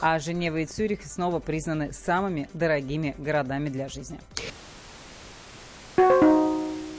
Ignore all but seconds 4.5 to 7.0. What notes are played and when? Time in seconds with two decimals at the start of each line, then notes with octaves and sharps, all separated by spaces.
5.98 F#4
6.10 C5
6.22 D#4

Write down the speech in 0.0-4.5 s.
А Женева и Цюрих снова признаны самыми дорогими городами для жизни.